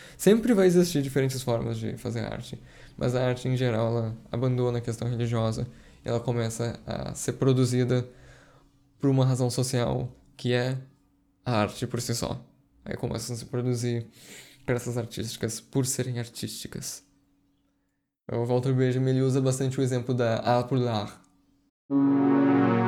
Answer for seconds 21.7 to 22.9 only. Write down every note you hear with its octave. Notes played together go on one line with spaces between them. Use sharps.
A#2 C#3 F#3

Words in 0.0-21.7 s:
Sempre vai existir diferentes formas de fazer arte, mas a arte em geral ela abandona a questão religiosa e ela começa a ser produzida por uma razão social que é a arte por si só. Aí começam a se produzir peças artísticas por serem artísticas. O Walter Benjamin ele usa bastante o exemplo da l'art.